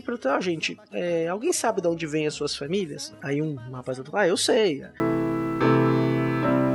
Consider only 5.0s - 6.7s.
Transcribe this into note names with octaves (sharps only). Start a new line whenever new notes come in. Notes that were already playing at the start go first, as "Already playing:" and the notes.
Already playing: C3 E3 A3 E4
C3 E3 A3 E4
C3 G3 C4 E4